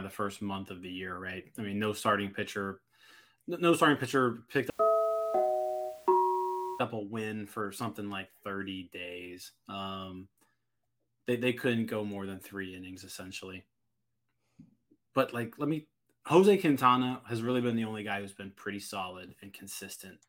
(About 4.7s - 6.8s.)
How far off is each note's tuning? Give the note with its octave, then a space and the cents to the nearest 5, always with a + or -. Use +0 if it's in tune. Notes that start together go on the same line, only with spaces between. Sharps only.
A4 -20 E5 +0 D#6 +40
F#4 +0 D#5 +0 F#5 +10
F#4 +0 A#5 +35 C#6 -45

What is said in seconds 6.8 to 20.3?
up a win for something like 30 days. Um, they, they couldn't go more than three innings essentially. But like, let me, Jose Quintana has really been the only guy who's been pretty solid and consistent